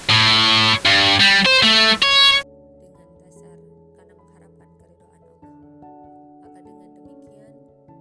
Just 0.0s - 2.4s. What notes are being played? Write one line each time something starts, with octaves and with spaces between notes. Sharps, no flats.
A2
G2
G3
C5
A3
C#5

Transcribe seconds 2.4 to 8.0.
dengan dasar karena mengharapkan keridhaan Allah. Maka dengan demikian